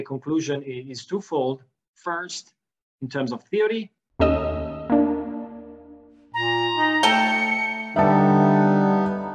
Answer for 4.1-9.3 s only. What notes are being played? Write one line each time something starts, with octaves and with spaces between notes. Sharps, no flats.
D#2 A3 C#4 D#5 E6
A#3 D4
A#2 A#5
D#4
A3 A4 G5 C#7
D3 G3 B3 D#4 E5 A5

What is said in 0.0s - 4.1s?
conclusion is twofold. First, in terms of theory,